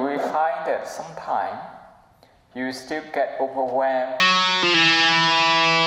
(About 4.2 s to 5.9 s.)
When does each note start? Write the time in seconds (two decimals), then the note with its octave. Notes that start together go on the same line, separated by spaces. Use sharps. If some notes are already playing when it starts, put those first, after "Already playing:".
Already playing: F#3
4.63 F3
4.74 E3